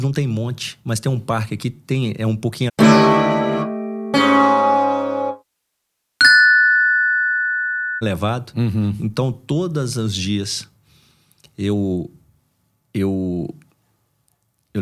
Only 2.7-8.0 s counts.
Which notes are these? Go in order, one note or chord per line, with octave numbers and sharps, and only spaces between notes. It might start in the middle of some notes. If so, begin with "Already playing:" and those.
D#2 D3 A3 E4 G4 D#5
G#2 C#4
F#6 A6